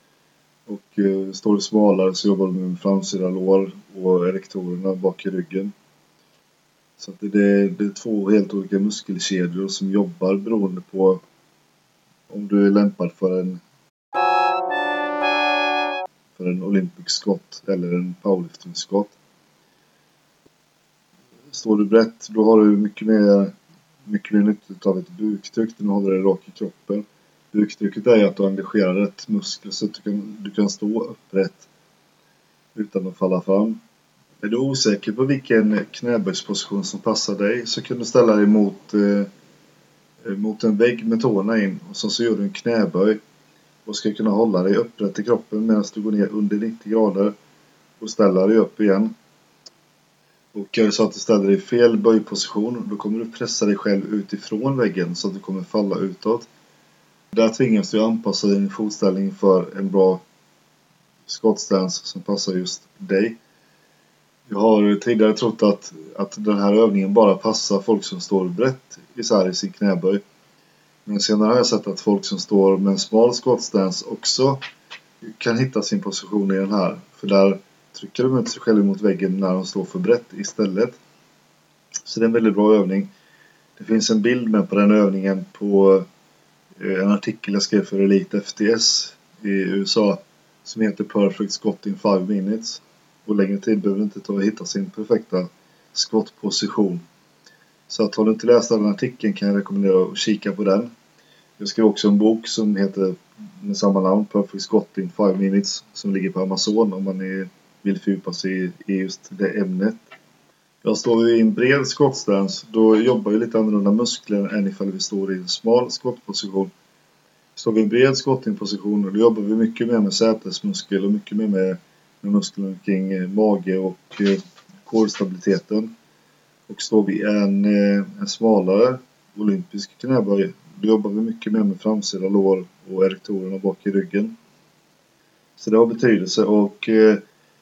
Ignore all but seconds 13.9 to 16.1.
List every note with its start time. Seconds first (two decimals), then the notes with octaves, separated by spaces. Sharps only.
14.14 F3 F#3 G#5 E6
14.69 D4 A5
15.21 F#3 G#5